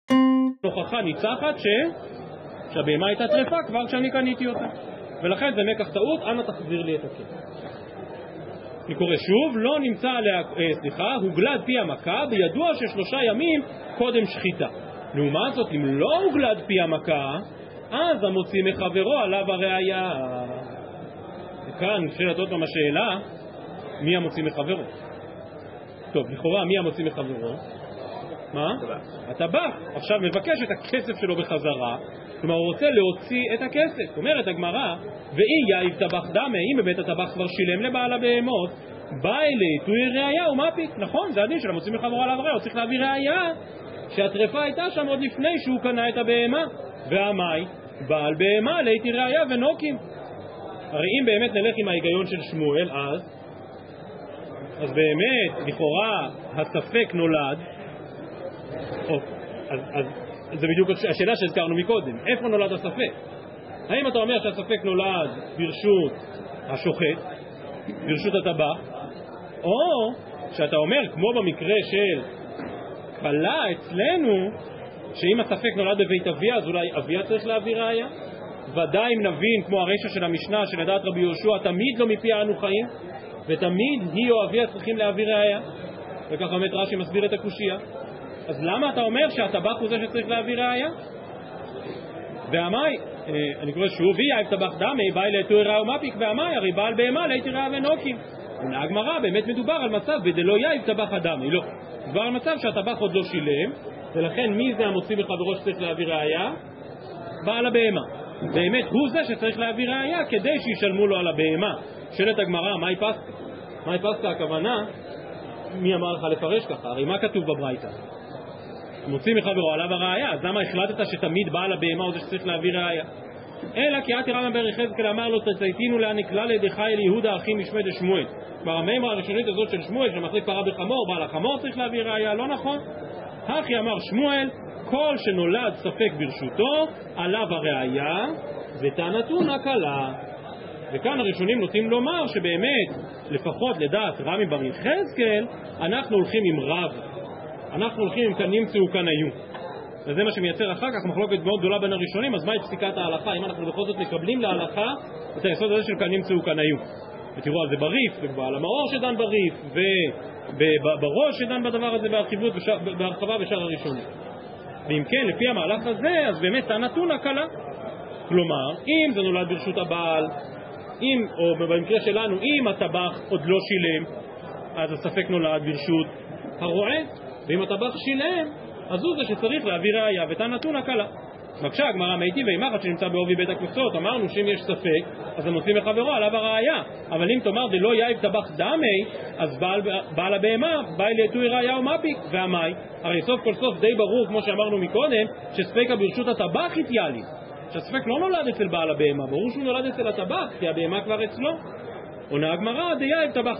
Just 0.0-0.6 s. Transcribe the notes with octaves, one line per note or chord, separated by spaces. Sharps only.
C4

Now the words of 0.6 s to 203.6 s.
הוכחה ניצחת ש... שהבהמה הייתה טרפה כבר כשאני קניתי אותה. ולכן זה מקח טעות, אנא תחזיר לי את הכסף. אני קורא שוב, לא נמצא עליה, אה, סליחה, הוגלד פי המכה בידוע ששלושה ימים קודם שחיטה. לעומת זאת, אם לא הוגלד פי המכה, אז המוציא מחברו עליו הראייה. וכאן נשאלת עוד פעם השאלה, מי המוציא מחברו? טוב, לכאורה מי המוציא מחברו? מה? הטבח. עכשיו מבקש את הכסף שלו בחזרה, כלומר הוא רוצה להוציא את הכסף. אומרת הגמרא, ואי יאיב טבח דמה, אם בבית הטבח כבר שילם לבעל הבהמות, בא אלי תוי ראייה ומפיק. נכון, זה הדין של המוציא מחברו עליו ראייה, הוא צריך להביא ראייה שהטרפה הייתה שם עוד לפני שהוא קנה את הבהמה. והמאי, בעל בהמה ליתי ראייה ונוקים. הרי אם באמת נלך עם ההיגיון של שמואל, אז אז באמת, לכאורה, הספק נולד, אז, אז זה בדיוק השאלה שהזכרנו מקודם, איפה נולד הספק? האם אתה אומר שהספק נולד ברשות השוחט, ברשות הטבח, או שאתה אומר, כמו במקרה של כלה אצלנו, שאם הספק נולד בבית אביה, אז אולי אביה צריך להביא ראיה? ודאי אם נבין, כמו הרשע של המשנה, שלדעת רבי יהושע, תמיד לא מפי אנו חיים, ותמיד היא או אביה צריכים להביא ראייה וככה באמת רש"י מסביר את הקושייה אז למה אתה אומר שהטבח הוא זה שצריך להביא ראייה? ואמי, אה, אני קורא שוב, אייב טבח דמי, באי לאתו רעה ומפיק, ואמי, הרי בעל בהמה לאיתי רעה ונוקים. עונה הגמרא, באמת מדובר על מצב בדלא יאיב טבח הדמי, לא. מדובר על מצב שהטבח עוד לא שילם, ולכן מי זה המוציא מחברו שצריך להביא ראייה? בעל הבהמה. באמת הוא זה שצריך להביא ראייה כדי שישלמו לו על הבהמה. שואלת הגמרא, מהי פסקה? מהי פסקה הכוונה? מי אמר לך לפרש ככה? הרי מה כתוב בברייתא? מוציא מחברו עליו הראייה, אז למה החלטת שתמיד בעל הבהמה הוא זה שצריך להביא ראייה? אלא כי עתי רמא בר יחזקאל אמר לו תצייתינו להנקלה לידי אל יהודה אחי משמי דשמואל. כלומר המימרה הראשונית הזאת של שמואל שמחליף פרה בחמור, בעל החמור צריך להביא ראייה, לא נכון. הכי אמר שמואל, כל שנולד ספק ברשותו, עליו הראייה, וטענתו נקלה. וכאן הראשונים נוטים לומר שבאמת, לפחות לדעת רמי בר יחזקאל, אנחנו הולכים עם רב. אנחנו הולכים עם כאן נמצאו כאן היו. וזה מה שמייצר אחר כך מחלוקת מאוד גדולה בין הראשונים, אז מהי פסיקת ההלכה? אם אנחנו בכל זאת מקבלים להלכה את היסוד הזה של כאן נמצאו כאן היו. ותראו על זה בריף, ובעל המאור שדן בריף, ובראש שדן בדבר הזה בהרחבה בשאר הראשונים. ואם כן, לפי המהלך הזה, אז באמת הנתון הקלה. כלומר, אם זה נולד ברשות הבעל, אם, או במקרה שלנו, אם הטבח עוד לא שילם, אז הספק נולד ברשות הרועה, ואם הטבח שילם, אז הוא זה שצריך להביא ראייה, ואת הנתון הקלה. בבקשה, הגמרא מיטיב ואימחת שנמצא בעובי בית הקבוצות, אמרנו שאם יש ספק, אז המוציא מחברו עליו הראייה. אבל אם תאמר דלא יאיב טבח דמי, אז בעל, בעל הבהמה, באי ליתוי ראייה ומפיק, והמאי. הרי סוף כל סוף די ברור, כמו שאמרנו מקודם, שספקה ברשות הטבח התייעלי. שהספק לא נולד אצל בעל הבהמה, ברור שהוא נולד אצל הטבח, כי הבהמה כבר אצלו. עונה הגמרא, דיהיב טבח